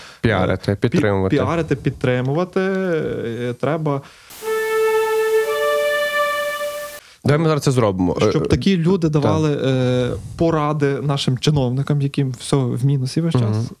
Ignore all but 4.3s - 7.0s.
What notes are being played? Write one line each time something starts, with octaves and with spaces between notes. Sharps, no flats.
A4
D5